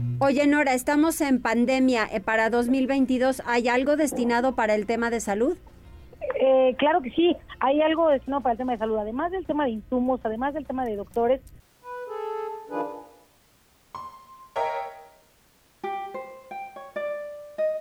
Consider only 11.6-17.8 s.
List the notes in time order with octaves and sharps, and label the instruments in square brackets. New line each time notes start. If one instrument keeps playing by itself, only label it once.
[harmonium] B4
G#4 A4
D#3 F3 D4 G#4 B4
[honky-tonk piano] C6
A#4 C#5 D#5 E5 G5 A#5
[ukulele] G4
C5
G5
C#5
D5
D#5